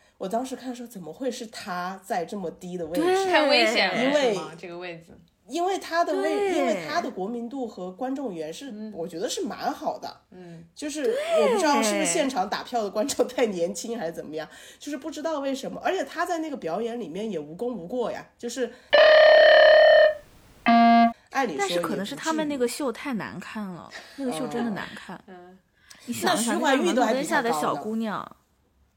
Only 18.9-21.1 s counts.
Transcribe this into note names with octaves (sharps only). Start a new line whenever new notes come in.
D5 D#5
A#3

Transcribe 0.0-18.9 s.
我当时看的时候，怎么会是他在这么低的位置？太危险了，因为？这个位置，因为他的为，因为他的国民度和观众缘是，嗯我觉得是蛮好的。嗯，就是我不知道是不是现场打票的观众太年轻还是怎么样，就是不知道为什么。而且他在那个表演里面也无功无过呀，就是